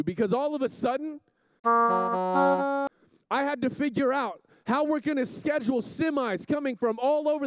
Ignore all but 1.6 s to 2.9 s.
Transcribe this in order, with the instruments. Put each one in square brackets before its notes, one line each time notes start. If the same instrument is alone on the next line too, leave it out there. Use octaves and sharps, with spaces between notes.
[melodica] A#3
F#3
F#3
C#4
C#4